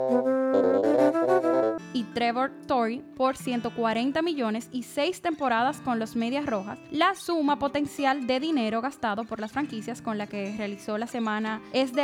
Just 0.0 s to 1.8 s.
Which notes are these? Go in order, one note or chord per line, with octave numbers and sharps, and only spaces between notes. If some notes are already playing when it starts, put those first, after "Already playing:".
Already playing: C3
B3
C4
G2
F#2
G2
A2 D4
B2
C3 D4
E4
B2
C3 F#4
B2 E4
C3
A2